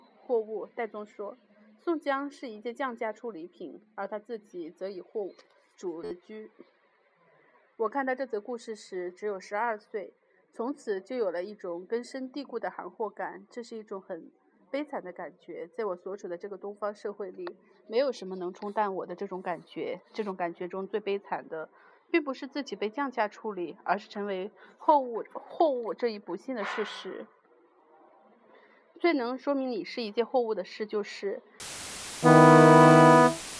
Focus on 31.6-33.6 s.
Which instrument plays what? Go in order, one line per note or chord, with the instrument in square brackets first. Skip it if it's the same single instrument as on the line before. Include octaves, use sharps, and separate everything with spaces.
[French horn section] D#3 [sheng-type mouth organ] B3 [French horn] E4